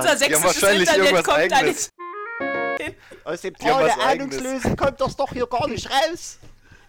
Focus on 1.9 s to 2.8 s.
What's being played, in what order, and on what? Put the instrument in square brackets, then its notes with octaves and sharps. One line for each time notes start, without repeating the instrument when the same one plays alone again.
[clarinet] F4
G#4
A#4
[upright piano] C#4 F4 [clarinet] C#5
[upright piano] F4 A#4